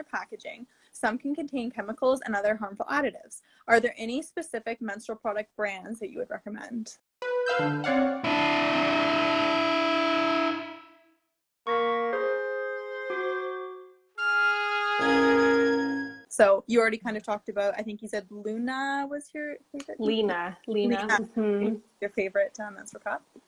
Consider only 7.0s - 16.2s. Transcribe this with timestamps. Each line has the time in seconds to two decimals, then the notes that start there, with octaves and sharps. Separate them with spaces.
7.22 B4
7.46 B4 F5 E6 G6
7.59 D3
7.84 C4 C#5 D5 F5 F#5
8.24 D4 E4
11.67 A#3 C#6 A#6 B6
12.13 G#4 C5
13.10 F#4 D6
14.18 G#4 F6
15.00 A1 F4 A#4 G#6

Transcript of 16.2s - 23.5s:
So, you already kind of talked about. I think you said Luna was your favorite. Lena. Lena. Lena. Mm-hmm. Your favorite uh, menstrual cup.